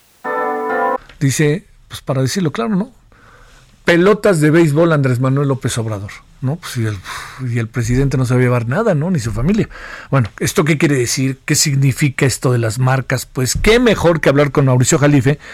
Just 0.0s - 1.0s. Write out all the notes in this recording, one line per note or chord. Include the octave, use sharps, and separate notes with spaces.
B3 D4 A4
C4 F4 B4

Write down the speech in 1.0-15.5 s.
dice, pues para decirlo claro, ¿no? Pelotas de béisbol Andrés Manuel López Obrador. ¿no? Pues y el, presidente no sabe llevar nada, ¿no? Ni su familia. Bueno, ¿esto qué quiere decir? ¿Qué significa esto de las marcas? Pues qué mejor que hablar con Mauricio Jalife,